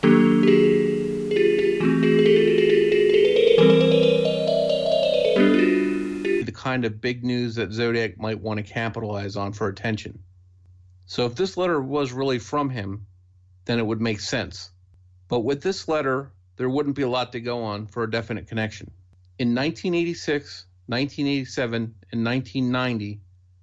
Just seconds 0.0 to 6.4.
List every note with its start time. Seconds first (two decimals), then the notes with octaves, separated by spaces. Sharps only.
0.03 D#3 F#3 A#3 D4 G4 A4
0.43 G4
0.47 F#4 G#4
1.31 G#4
1.36 F4 G4
1.58 F4 G4
1.80 E3 A3 C4 F#4
2.03 F#4 G#4
2.19 G#4
2.26 G4 A4
2.36 F4
2.48 F#4
2.58 F#4 G#4
2.69 F4 G4
2.92 F#4 G#4
3.10 G#4
3.14 G4 A4
3.25 A4 B4
3.36 A#4 C5
3.47 A4 B4
3.58 E3 G3 C4 A#4 C5
3.70 A#4 C5
3.81 A#4 C5
3.91 B4 C#5
4.03 B4 C#5
4.25 C#5 D#5
4.47 D5 E5
4.69 C#5 D#5
4.86 E5
4.92 C#5 D#5
5.03 C5 D5
5.14 B4 C#5
5.25 A4 B4
5.36 G3 B3 D4 G4 A4
5.54 F4
5.59 F#4
6.25 F4 G4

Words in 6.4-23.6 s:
the kind of big news that Zodiac might want to capitalize on for attention. So if this letter was really from him, then it would make sense. But with this letter, there wouldn't be a lot to go on for a definite connection. In 1986, 1987, and 1990,